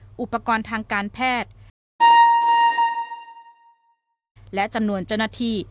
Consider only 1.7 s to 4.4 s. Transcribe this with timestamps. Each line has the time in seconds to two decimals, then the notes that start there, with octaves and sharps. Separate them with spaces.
2.01 A#5
2.43 A#5